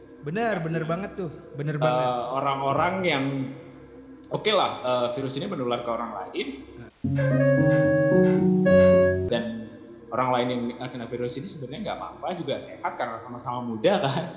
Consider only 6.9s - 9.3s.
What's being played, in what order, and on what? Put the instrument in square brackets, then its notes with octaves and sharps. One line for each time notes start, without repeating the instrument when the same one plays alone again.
[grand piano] C#3
[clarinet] C#5
C5
[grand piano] C4 [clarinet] D#5
[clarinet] C#5
[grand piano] D#3 [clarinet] C#5
[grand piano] D#3
F#3
F#3
[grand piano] F#2 [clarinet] C#5
[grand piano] F#2